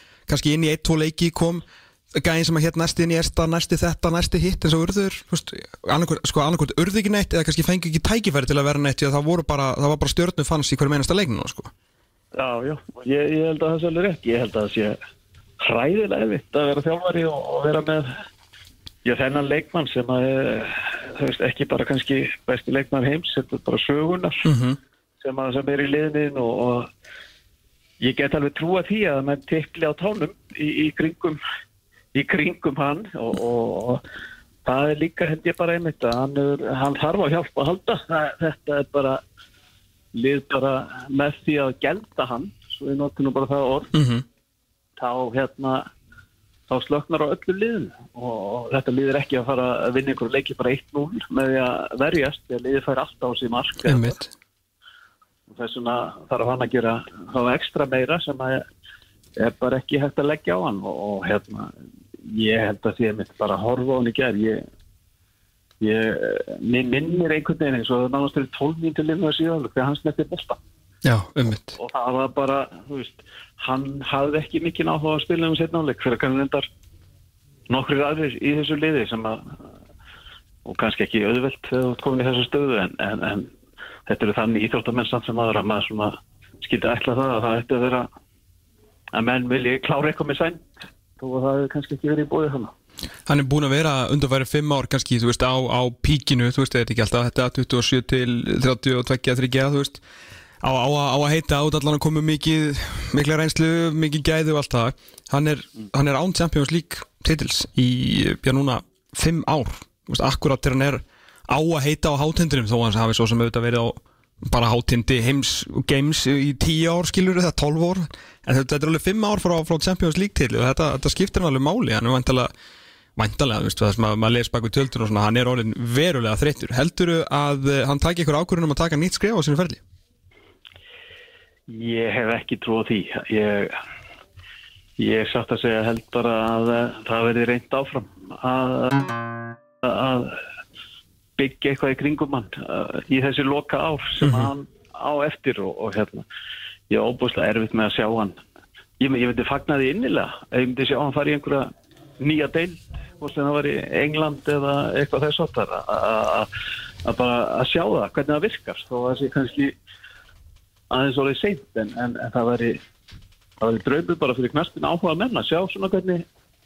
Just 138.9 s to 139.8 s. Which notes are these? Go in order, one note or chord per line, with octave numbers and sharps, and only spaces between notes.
C#3
F#3
A#2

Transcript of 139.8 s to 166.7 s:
að byggja eitthvað í kringum hann uh, í þessi loka ár sem mm -hmm. hann á eftir og, og hérna ég er óbúslega erfitt með að sjá hann. Ég, ég veit að fagnaði innilega ég myndi sjá hann fara í einhverja nýja deil hvort sem það var í England eða eitthvað þess að bara að sjá það hvernig það virkar. Þó að það sé kannski aðeins orðið seint en, en, en það væri það væri draumur bara fyrir knastin áhuga menn að sjá svona hvernig